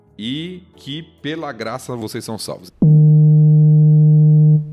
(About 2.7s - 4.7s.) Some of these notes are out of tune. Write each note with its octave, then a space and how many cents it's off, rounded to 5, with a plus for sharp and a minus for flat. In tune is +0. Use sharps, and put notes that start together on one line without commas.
D#3 -35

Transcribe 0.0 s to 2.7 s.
e que pela graça vocês são salvos.